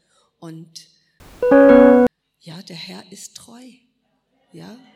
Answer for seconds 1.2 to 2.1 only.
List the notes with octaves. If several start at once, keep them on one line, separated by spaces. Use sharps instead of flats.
B4
C#4 C#5
B3 B4